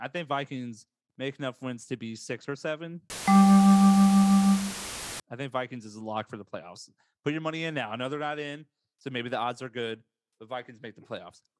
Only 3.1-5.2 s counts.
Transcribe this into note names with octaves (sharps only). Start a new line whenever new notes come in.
G3 D6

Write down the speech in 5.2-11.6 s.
I think Vikings is a lock for the playoffs. Put your money in now. I know they're not in, so maybe the odds are good, but Vikings make the playoffs